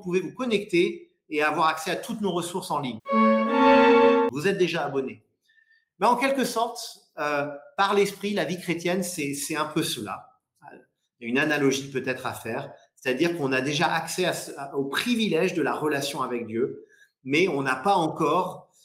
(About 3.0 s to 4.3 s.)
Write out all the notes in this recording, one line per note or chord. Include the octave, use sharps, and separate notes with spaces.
A3 C#5
A#3 C4 C#4 A#4 C#5 A5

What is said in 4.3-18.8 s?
Vous êtes déjà abonné. Mais en quelque sorte, euh, par l'esprit, la vie chrétienne, c'est un peu cela. Une analogie peut-être à faire, c'est-à-dire qu'on a déjà accès au privilège de la relation avec Dieu, mais on n'a pas encore